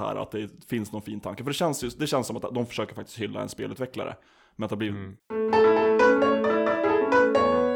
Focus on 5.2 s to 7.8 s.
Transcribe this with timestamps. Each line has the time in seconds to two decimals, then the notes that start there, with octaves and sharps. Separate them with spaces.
5.30 A3
5.48 A3 A4
5.64 E4
5.76 A4
5.82 A3
5.99 C#4 B4
6.16 A3
6.22 C#5
6.32 A3
6.44 D5
6.50 E4
6.66 E4 D5
6.84 E4 G#4
6.89 A4
7.01 C#4
7.12 B4
7.18 A3
7.35 E2 C#5
7.52 B3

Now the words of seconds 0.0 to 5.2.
här, att det finns någon fin tanke. För det känns, ju, det känns som att de försöker faktiskt hylla en spelutvecklare. Men att det blir, Mm.